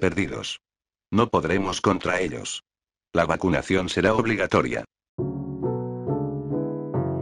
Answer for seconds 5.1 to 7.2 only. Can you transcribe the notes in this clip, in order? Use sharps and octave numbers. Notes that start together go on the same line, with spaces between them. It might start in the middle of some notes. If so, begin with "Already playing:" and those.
D2 C#3 F#3 C#4
B2 F#3 B3 F#4 A4
D2 C#3 G#3 D4 A4
D3 G#3 B3 E4
F#2 C#3 E3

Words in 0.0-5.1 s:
perdidos. No podremos contra ellos. La vacunación será obligatoria.